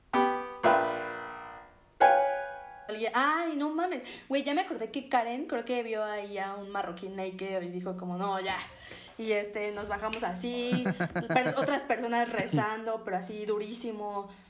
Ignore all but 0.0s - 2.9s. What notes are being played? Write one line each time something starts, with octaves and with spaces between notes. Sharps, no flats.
B3 G4 B5
A#1 F4 B4 E5 G5 B5
B4 C#5 F5 G5 G#5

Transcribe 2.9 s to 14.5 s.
alguien. Ay, no mames. Güey, ya me acordé que Karen creo que vio ahí a un marroquín naked y dijo como, no, ya. Y este, nos bajamos así, per- otras personas rezando, pero así durísimo.